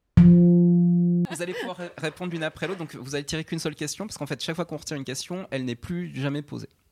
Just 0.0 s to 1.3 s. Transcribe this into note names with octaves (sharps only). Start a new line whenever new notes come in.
F3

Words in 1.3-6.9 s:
Vous allez pouvoir ré- répondre l'une après l'autre, donc vous allez tirer qu'une seule question, parce qu'en fait, chaque fois qu'on retire une question, elle n'est plus jamais posée.